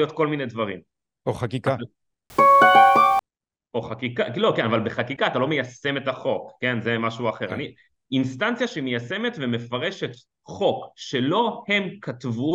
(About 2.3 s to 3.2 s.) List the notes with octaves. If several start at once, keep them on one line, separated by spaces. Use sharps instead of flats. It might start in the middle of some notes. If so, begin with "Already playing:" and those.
C#5
F#5
G5
D6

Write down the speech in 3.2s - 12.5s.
או חקיקה, לא, כן, אבל בחקיקה אתה לא מיישם את החוק, כן, זה משהו אחר. כן. אני, אינסטנציה שמיישמת ומפרשת חוק שלא הם כתבו